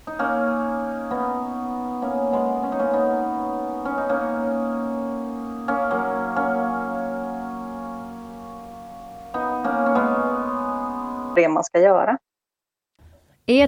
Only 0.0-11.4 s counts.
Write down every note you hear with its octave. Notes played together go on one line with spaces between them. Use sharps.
D#4
A#3 C#4
B3 D#4
A#3 C#4
G#3 B3
C#4
D#4
A#3 C#4
B3 D#4
C#4
D#4
A#3 C#4
A#3 C#4
F#3 A#3
A#3 C#4
B3 D#4
A#3 C#4
C#4
G#3 B3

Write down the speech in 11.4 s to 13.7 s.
det är man ska göra. Är